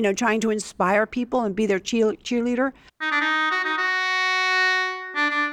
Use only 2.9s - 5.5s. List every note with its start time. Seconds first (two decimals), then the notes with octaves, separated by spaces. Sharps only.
3.01 D#4
3.12 D4
3.21 D#4
3.51 F#4
3.65 D#4
3.78 F#4
5.15 D4
5.30 D4